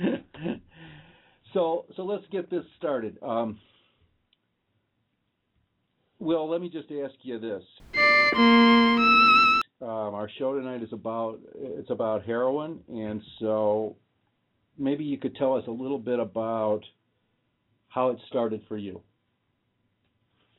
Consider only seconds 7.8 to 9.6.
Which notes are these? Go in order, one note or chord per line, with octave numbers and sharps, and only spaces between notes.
D5 C7
A#3 C6
E6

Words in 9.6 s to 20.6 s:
um, Our show tonight is about it's about heroin, and so maybe you could tell us a little bit about how it started for you.